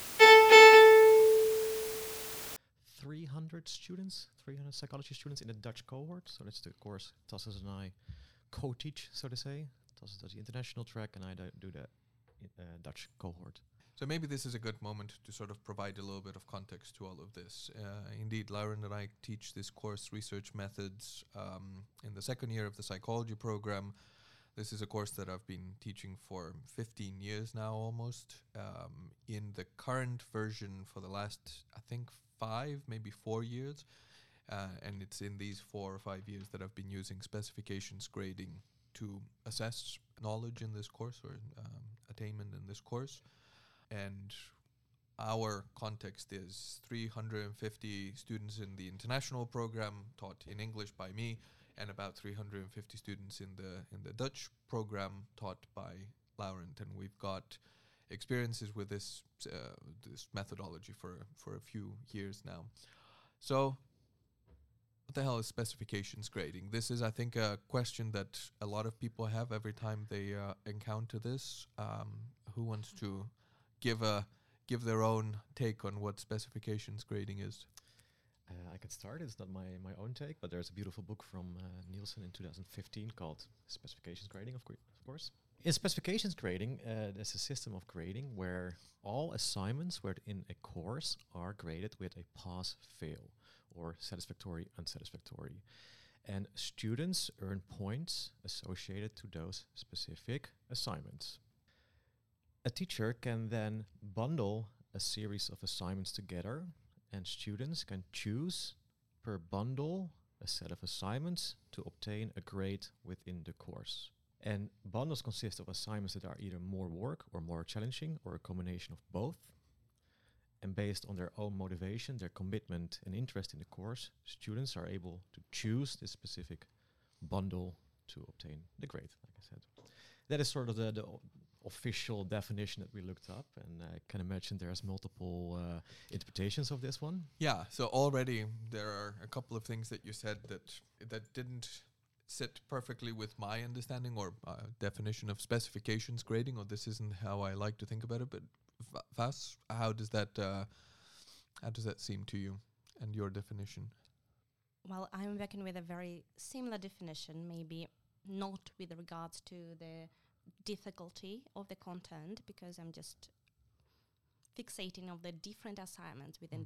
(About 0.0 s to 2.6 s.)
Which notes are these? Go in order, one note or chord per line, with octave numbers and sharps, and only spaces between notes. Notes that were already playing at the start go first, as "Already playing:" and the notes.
A4
A4